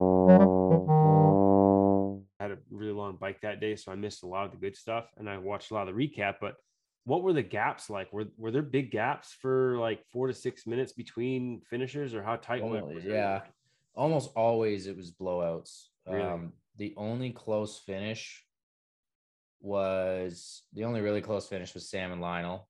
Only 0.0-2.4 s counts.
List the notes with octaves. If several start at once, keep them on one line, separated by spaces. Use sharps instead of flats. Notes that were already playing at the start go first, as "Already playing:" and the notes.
Already playing: F#2
F#3
G3
E3
D#3
G2